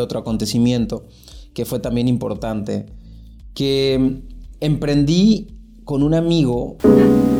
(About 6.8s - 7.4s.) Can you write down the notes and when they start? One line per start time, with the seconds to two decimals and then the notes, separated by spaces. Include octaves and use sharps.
6.84 D#2 C#3 G3 G#3 B3